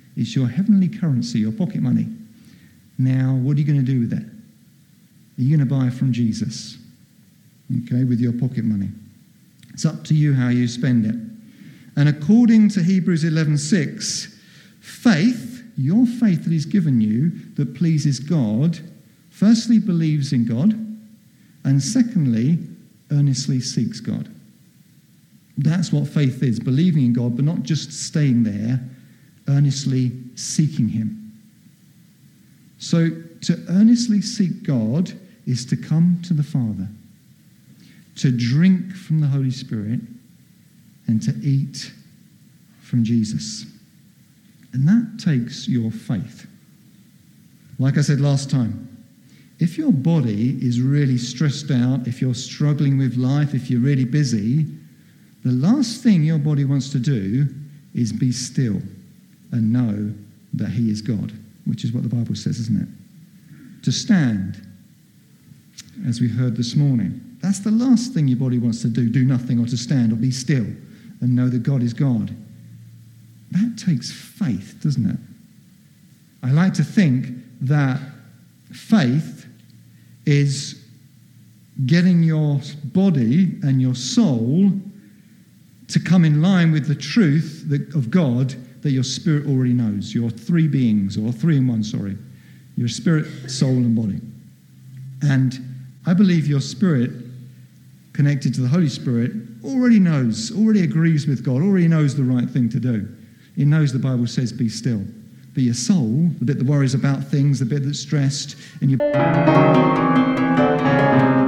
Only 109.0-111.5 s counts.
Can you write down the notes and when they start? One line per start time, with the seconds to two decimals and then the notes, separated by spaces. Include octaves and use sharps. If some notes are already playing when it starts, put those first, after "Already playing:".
Already playing: D4
109.14 C#3
109.19 E3 E4
109.34 C#3
109.47 D#3 D#4
109.55 F#3
109.74 C4
109.96 E3
110.16 C4
110.37 E3
110.57 D3 C4 D4
110.79 E3
110.84 C#3 C#4
110.99 G#3
111.12 C3 C4
111.19 G#3